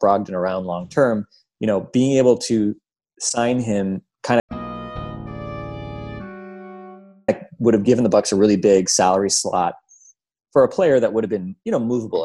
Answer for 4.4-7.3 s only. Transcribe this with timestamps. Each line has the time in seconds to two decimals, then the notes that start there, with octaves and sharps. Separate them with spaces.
4.51 B1 A#3 F4 B4 D#5
4.95 D1 A1
5.26 G#4 D5
6.20 G3 F#4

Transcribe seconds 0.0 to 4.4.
Brogdon around long term, you know, being able to sign him kind